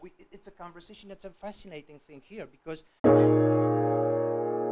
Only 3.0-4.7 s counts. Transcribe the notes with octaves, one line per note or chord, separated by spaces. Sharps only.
A#2 A#3 D#4 G#4 C#5